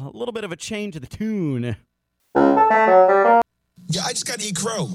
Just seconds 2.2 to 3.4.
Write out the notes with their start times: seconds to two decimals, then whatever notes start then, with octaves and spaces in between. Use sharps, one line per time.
2.35 C#2
2.56 A4
2.70 A3
2.87 F#3
3.08 G3
3.24 A#3